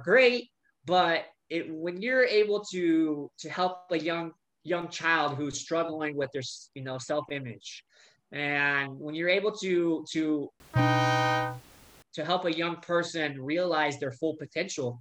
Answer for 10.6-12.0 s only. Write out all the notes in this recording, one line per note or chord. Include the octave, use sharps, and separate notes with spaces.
B2 D4 D#4 B4 G5